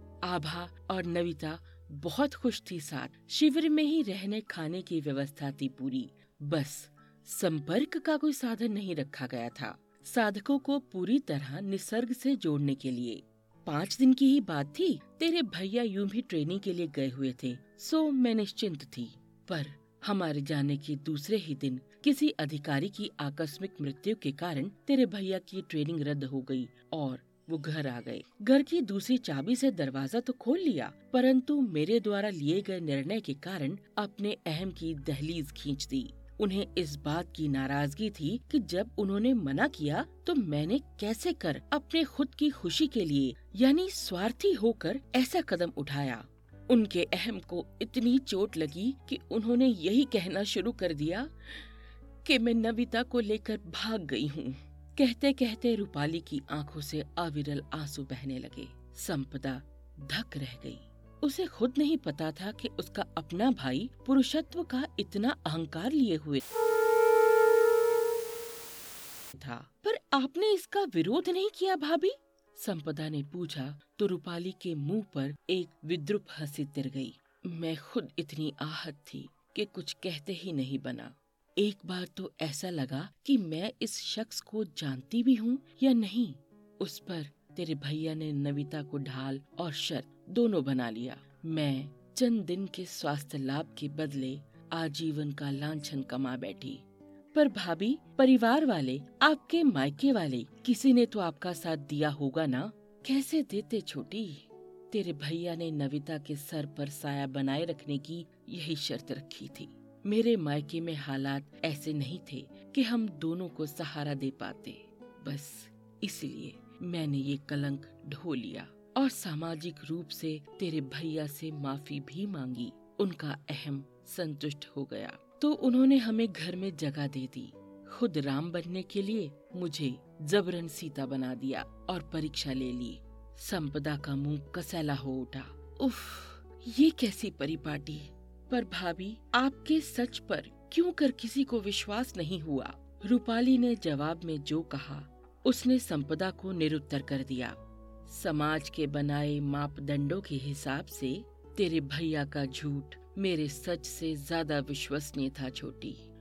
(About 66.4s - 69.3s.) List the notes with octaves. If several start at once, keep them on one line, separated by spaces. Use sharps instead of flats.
A4 A#4